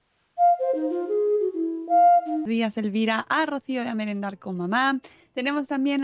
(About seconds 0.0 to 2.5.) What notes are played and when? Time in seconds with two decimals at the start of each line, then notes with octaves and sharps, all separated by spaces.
0.38 F5
0.59 C5
0.75 D#4
0.90 F4
1.08 G#4
1.40 F#4
1.54 E4
1.89 F5
2.26 D#4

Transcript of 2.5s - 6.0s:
días, Elvira. A Rocío de A Merendar con Mamá. Tenemos también